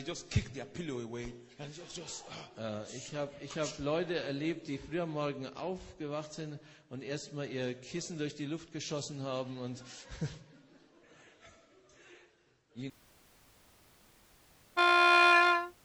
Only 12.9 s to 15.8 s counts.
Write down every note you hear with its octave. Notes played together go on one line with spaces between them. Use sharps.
F4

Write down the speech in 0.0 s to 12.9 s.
they just kick their pillow away and just just. ah. Äh, ich habe ich hab Leute erlebt, die früh am Morgen aufgewacht sind und erstmal ihr Kissen durch die Luft geschossen haben und You